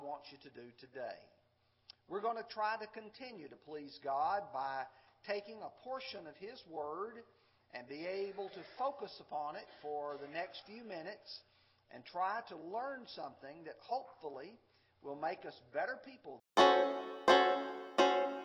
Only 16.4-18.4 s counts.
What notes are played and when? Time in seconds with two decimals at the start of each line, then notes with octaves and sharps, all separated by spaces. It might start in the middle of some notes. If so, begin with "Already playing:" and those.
16.57 C#4 F#4 A4 C5
17.28 C#4 F#4 A4 C5
17.98 C#4 F#4 A4 C5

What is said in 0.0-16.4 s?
wants you to do today. We're going to try to continue to please God by taking a portion of His Word and be able to focus upon it for the next few minutes and try to learn something that hopefully will make us better people